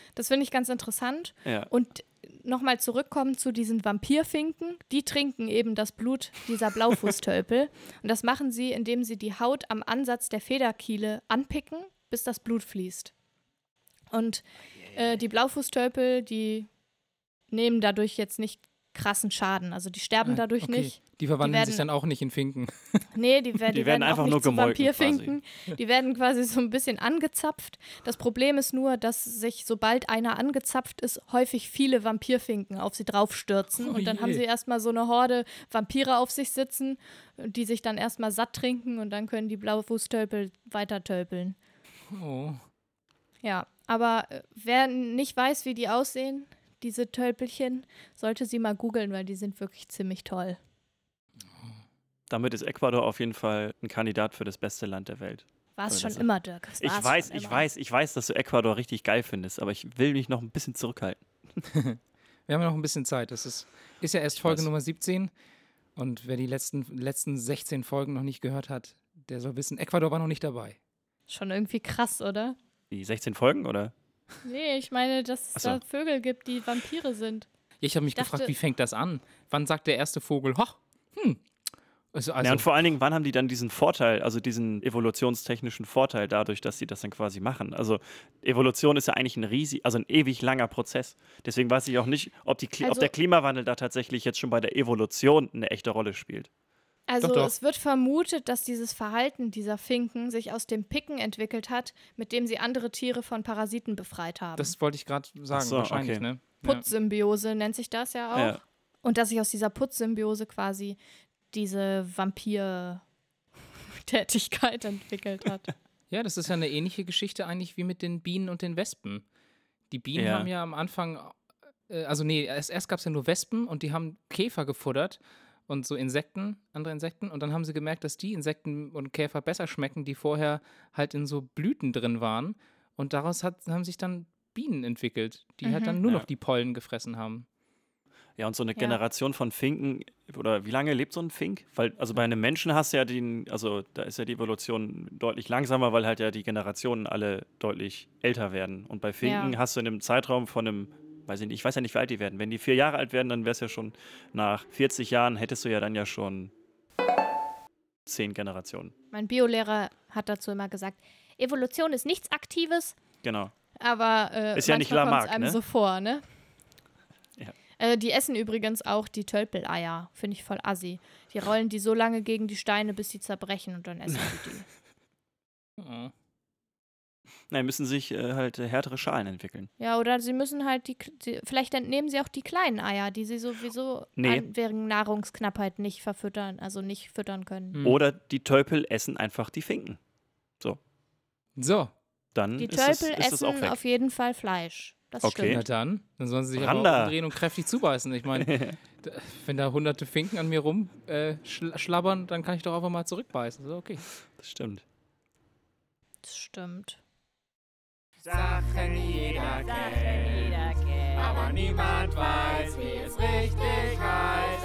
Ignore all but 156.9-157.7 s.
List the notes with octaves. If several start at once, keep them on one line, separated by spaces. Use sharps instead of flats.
B4
F#5
A5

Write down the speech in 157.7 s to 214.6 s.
zehn Generationen. Mein Biolehrer hat dazu immer gesagt, Evolution ist nichts Aktives, Genau. aber äh, Ist ja nicht Lamarck, einem ne? so vor, ne? Äh, die essen übrigens auch die Tölpeleier, finde ich voll assi. Die rollen die so lange gegen die Steine, bis sie zerbrechen und dann essen sie die. Oh. Nein, müssen sich äh, halt äh, härtere Schalen entwickeln. Ja, oder sie müssen halt die, die vielleicht entnehmen sie auch die kleinen Eier, die sie sowieso Nee. an, wegen Nahrungsknappheit nicht verfüttern, also nicht füttern können. Hm. Oder die Tölpel essen einfach die Finken. So, Dann Die ist das, Tölpel ist das auch essen weg. auf jeden Fall Fleisch. Das Okay. na stimmt. dann. Dann sollen sie sich Randa. aber auch umdrehen und kräftig zubeißen. Ich meine, wenn da hunderte Finken an mir rum äh, dann kann ich doch einfach mal zurückbeißen. So, okay. Das stimmt. Das stimmt. Sachen jeder kennt, aber niemand weiß, wie es richtig heißt.